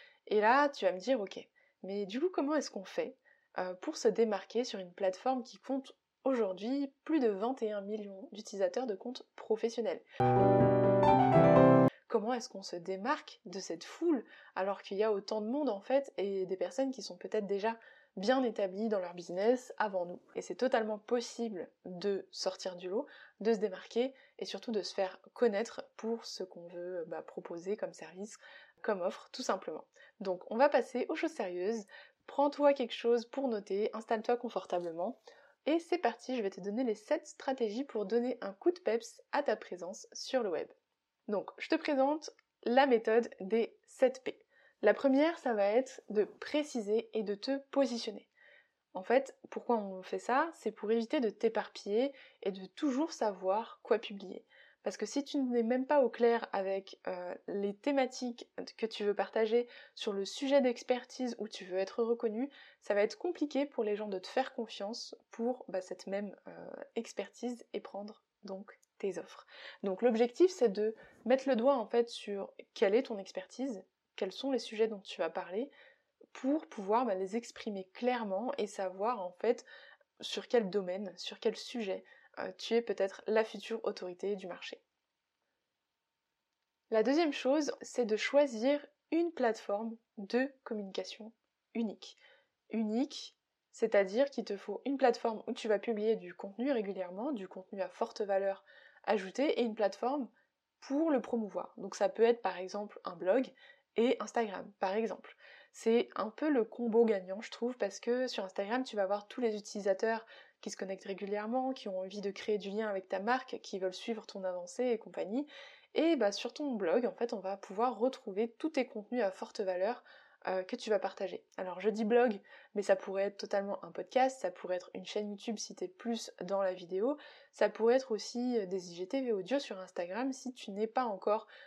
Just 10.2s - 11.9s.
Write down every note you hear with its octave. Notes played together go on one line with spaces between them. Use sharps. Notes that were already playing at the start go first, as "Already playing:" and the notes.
Already playing: B2 G5
G3 D4
B2
G3 D4
A5
C3 G5
F#5
E3 G3 C4 E5
D5
C3 C5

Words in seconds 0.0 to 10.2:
Et là, tu vas me dire, ok, mais du coup, comment est-ce qu'on fait euh, pour se démarquer sur une plateforme qui compte aujourd'hui plus de 21 millions d'utilisateurs de comptes professionnels?